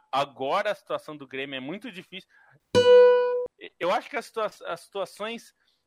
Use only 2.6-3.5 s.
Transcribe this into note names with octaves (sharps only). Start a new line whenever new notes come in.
B4